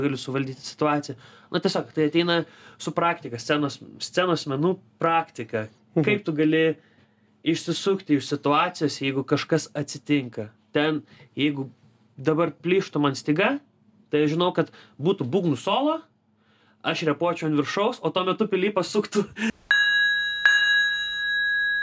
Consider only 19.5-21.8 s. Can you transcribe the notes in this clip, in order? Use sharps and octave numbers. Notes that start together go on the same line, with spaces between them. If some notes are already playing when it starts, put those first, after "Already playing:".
G#6
G#6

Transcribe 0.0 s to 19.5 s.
galiu suvaldyti situaciją. Na tiesiog, tai ateina su praktika, scenos, scenos menų praktika. Mhm. Kaip tu gali išsisukti iš situacijos, jeigu kažkas atsitinka. Ten, jeigu dabar plyštų man styga, tai žinau, kad būtų būgnų solo, aš repuočiau ant viršaus, o tuo metu pilypas suktų,